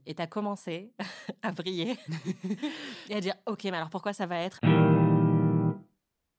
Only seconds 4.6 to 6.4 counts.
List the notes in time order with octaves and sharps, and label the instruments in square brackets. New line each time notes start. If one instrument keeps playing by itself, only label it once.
[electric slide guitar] A#2 D#3 E3 F#3 G3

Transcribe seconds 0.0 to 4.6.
Et t'as commencé à briller et à dire, ok, mais alors pourquoi ça va être?